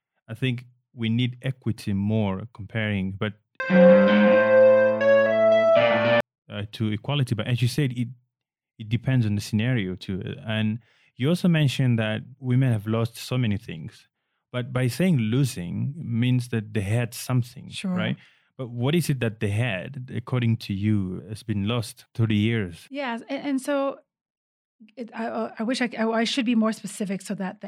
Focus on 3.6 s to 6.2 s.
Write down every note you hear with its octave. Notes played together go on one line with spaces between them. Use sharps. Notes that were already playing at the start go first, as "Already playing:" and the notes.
Already playing: C5
F#2
G2
G#2
A2
C#5
E5
E5
A#2 D5
A2
A#2